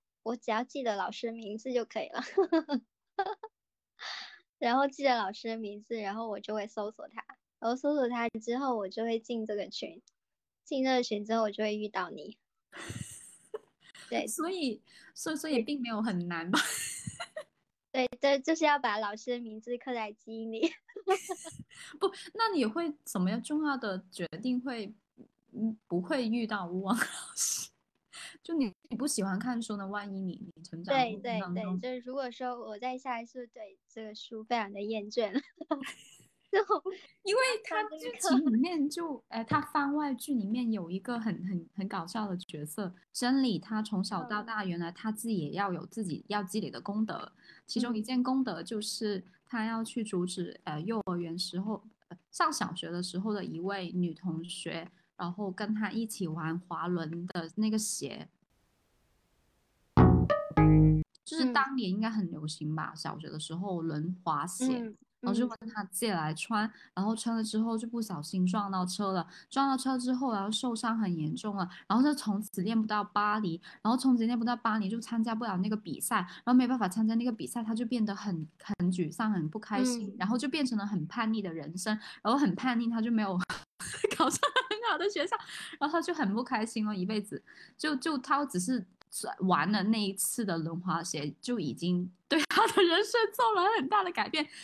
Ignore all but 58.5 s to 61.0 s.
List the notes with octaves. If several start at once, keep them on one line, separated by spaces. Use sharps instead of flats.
B1 F2 F#4
D5 D#5
G#1 D#3 G#4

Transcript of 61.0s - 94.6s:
就是当年应该很流行吧，小学的时候轮滑鞋。然后就问他借来穿，然后穿了之后就不小心撞到车了，撞到车之后然后受伤很严重了，然后就从此练不到巴黎，然后从此练不到巴黎就参加不了那个比赛，然后没办法参加那个比赛，他就变得很很沮丧，很不开心，然后就变成了很叛逆的人生，然后很叛逆，他就没有考上很好的学校，然后他就很不开心了，一辈子就就他只是。玩了那一次的轮滑鞋，就已经对他的人生做了很大的改变，